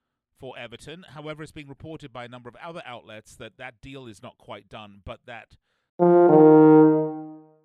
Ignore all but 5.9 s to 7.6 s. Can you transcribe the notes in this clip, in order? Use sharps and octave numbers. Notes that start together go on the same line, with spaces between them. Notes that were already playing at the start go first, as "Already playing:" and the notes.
F3
D#3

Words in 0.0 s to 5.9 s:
for Everton. However, it's being reported by a number of other outlets that that deal is not quite done, but that